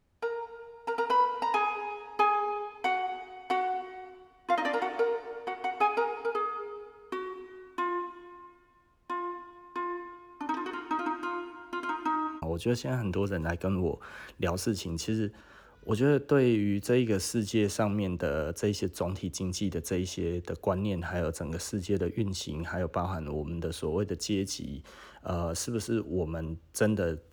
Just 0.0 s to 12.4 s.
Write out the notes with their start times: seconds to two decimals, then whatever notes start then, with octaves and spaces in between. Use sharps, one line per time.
0.22 A#4 A#5
0.87 A#4 A#5
0.98 A#4 A#5
1.10 B4 B5
1.42 A#5
1.54 G#4 G#5
2.19 G#4 G#5
2.84 F#4 F#5
3.50 F#4 F#5
4.49 F4 F5
4.57 D#4 D#5
4.65 D4 D5
4.73 A#4 A#5
4.82 F#4 F#5
4.99 A#4 A#5
5.47 F#4 F#5
5.64 F#4 F#5
5.80 G#4 G#5
5.97 A#4 A#5
6.25 A#4
6.35 G#4
7.12 F#4
7.78 F4
9.09 F4
9.76 F4
10.41 D4
10.49 D#4
10.57 F4
10.66 F#4
10.73 F4
10.91 D#4
10.99 F4
11.06 D#4
11.23 F4
11.73 F4
11.83 F4
11.89 D#4
12.05 D#4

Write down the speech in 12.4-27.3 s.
我觉得现在很多人来跟我聊事情，其实。我觉得对于这一个世界上面的这些总体经济的这一些的观念，还有整个世界的运行，还有包含我们的所谓的阶级，呃，是不是我们真的